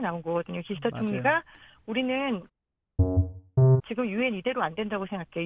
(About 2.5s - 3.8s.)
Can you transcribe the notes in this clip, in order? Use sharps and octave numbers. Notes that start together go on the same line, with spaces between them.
F#2
C3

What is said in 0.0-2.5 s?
나온 거거든요. 기시다 맞아요. 총리가 우리는